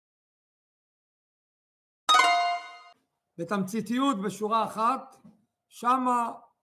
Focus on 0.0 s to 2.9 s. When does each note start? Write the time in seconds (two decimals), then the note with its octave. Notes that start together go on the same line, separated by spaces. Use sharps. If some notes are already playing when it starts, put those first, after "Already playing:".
2.09 D#6
2.14 F#5
2.19 C6
2.24 F5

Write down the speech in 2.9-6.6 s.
בתמציתיות בשורה אחת, שמה